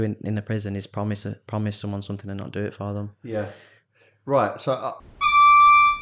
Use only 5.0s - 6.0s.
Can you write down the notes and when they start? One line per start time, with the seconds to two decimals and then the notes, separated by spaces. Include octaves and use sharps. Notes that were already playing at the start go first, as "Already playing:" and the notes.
5.22 D6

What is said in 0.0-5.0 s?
in, in a prison is promise promise someone something and not do it for them. Yeah. Right. So, uh,